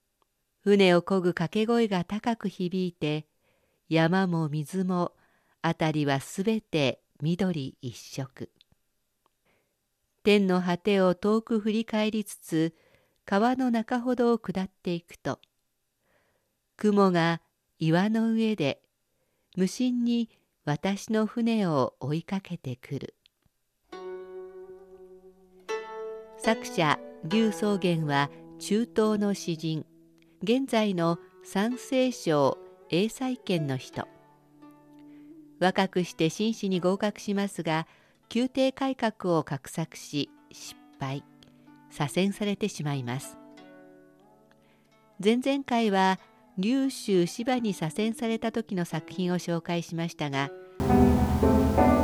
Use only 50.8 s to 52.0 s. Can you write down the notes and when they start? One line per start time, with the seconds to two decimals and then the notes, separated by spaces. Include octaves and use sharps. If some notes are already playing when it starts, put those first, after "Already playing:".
Already playing: E1 D2 C3
50.89 G3 B3
51.43 A3 C4
51.78 B3 D4